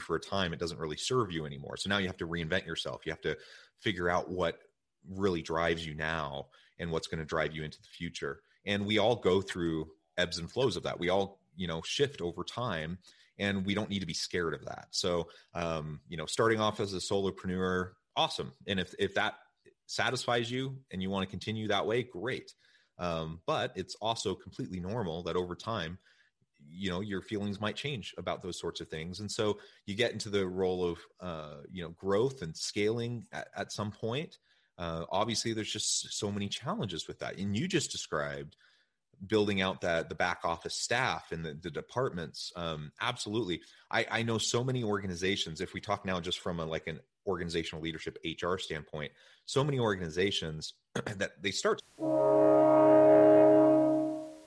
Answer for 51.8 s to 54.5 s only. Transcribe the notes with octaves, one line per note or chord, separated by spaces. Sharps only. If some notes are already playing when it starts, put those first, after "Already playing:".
C#3 D#4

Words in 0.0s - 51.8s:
for a time. It doesn't really serve you anymore. So now you have to reinvent yourself. You have to figure out what really drives you now and what's going to drive you into the future. And we all go through ebbs and flows of that. We all you know shift over time and we don't need to be scared of that. So um, you know starting off as a solopreneur awesome. And if if that satisfies you and you want to continue that way great. Um, but it's also completely normal that over time you know your feelings might change about those sorts of things. And so you get into the role of uh, you know growth and scaling at, at some point. Uh, obviously there's just so many challenges with that. And you just described building out that the back office staff and the, the departments um, absolutely. I, I know so many organizations if we talk now just from a like an organizational leadership hr standpoint so many organizations that they start